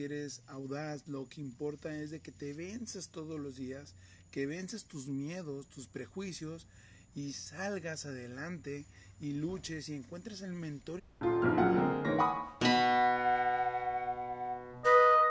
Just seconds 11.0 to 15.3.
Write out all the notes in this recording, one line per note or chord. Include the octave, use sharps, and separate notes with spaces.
D#1 F4 C6
A#1 G#2 B2 F3 F6
E1 F#2 A#2 F#3 F4 F#5
D3 G#3 C4 A#4
G#2 E3 A#3 C#5 A#6
F#5 G#5 B5 C#6 D#6
B2 F#5 B5
B4 D#5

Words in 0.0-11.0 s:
eres audaz, lo que importa es de que te venzas todos los días, que vences tus miedos, tus prejuicios y salgas adelante y luches y encuentres el mentor